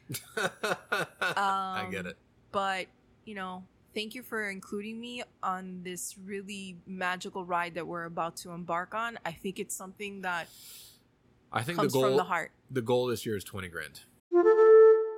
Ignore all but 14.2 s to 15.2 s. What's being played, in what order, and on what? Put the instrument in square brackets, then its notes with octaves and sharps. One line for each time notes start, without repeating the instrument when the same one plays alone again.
[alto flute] F4
A4
A4